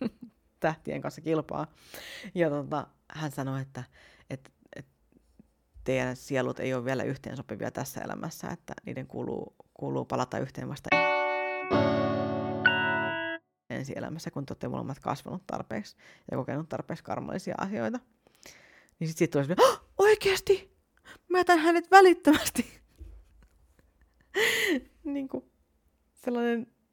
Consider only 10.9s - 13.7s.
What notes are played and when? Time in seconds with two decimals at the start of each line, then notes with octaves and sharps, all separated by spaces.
10.92 D4 F#4
11.71 F#2 A2 D3
12.66 E4 A#5 F#6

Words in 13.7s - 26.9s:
ensi elämässä, kun te olette molemmat kasvanut tarpeeksi ja kokenut tarpeeksi karmallisia asioita. Niin sitten sit tuli oh, oikeasti, mä jätän hänet välittömästi. niin kuin sellainen